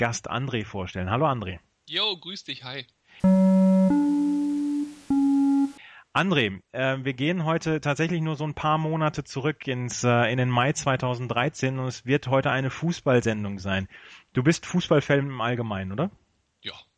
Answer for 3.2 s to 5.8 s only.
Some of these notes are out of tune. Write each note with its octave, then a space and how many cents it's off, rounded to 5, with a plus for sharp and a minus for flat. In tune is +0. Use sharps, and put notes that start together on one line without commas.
F#3 +40
D4 -20
C#4 +0